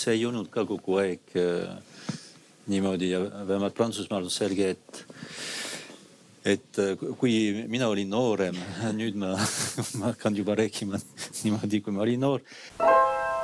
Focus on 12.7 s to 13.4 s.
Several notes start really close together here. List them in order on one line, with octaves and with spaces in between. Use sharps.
E5 A#5 G#5 C5